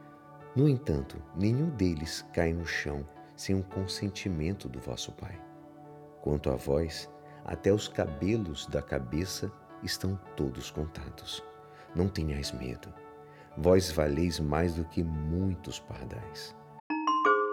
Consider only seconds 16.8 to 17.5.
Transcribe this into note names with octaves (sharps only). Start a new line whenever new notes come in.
D#4 A#5
C6
G#4 C5 D6